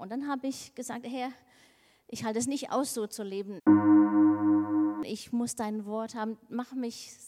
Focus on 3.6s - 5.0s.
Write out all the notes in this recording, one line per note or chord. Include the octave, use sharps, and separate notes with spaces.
G#2